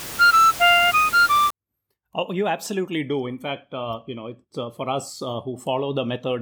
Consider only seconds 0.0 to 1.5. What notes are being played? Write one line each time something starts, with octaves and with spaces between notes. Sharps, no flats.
F6
E6
F5
D#6
F6
D6